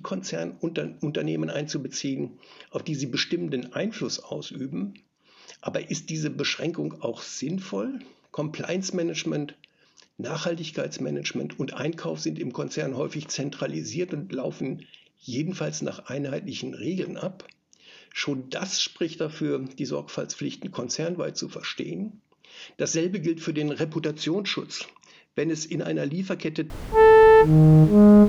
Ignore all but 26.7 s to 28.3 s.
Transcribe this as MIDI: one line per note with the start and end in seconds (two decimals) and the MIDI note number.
26.94 27.41 69
27.42 27.83 51
27.89 28.23 56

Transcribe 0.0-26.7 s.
Konzernunternehmen einzubeziehen, auf die sie bestimmenden Einfluss ausüben. Aber ist diese Beschränkung auch sinnvoll? Compliance Management, Nachhaltigkeitsmanagement und Einkauf sind im Konzern häufig zentralisiert und laufen jedenfalls nach einheitlichen Regeln ab. Schon das spricht dafür, die Sorgfaltspflichten konzernweit zu verstehen. Dasselbe gilt für den Reputationsschutz. Wenn es in einer Lieferkette